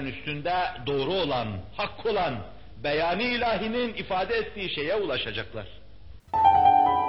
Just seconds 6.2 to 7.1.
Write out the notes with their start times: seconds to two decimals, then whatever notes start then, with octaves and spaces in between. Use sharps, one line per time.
6.34 A5
6.44 G5
6.55 F#5
6.65 G5
6.86 B5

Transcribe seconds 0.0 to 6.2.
üstünde doğru olan, hak olan, beyani ilahinin ifade ettiği şeye ulaşacaklar.